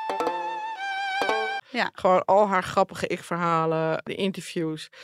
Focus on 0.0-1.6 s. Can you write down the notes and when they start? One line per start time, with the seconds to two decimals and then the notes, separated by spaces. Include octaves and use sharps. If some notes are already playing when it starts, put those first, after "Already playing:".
Already playing: A5
0.10 G3
0.20 E3
0.27 F3
0.78 G5
1.21 G3
1.29 A3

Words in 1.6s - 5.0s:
Ja. Gewoon al haar grappige ik-verhalen, de interviews.